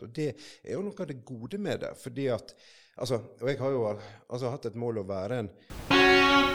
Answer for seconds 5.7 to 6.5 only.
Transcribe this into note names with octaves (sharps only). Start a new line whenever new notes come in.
C#4 F#4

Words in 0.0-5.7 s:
Og det er jo noe av det gode med det. fordi at, altså, Og jeg har jo altså, hatt et mål å være en